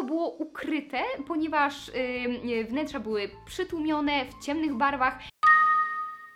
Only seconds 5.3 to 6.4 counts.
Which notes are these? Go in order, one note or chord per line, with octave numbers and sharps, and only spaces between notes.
D#6 A#6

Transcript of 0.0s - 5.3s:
było ukryte, ponieważ wnętrza były przytłumione w ciemnych barwach,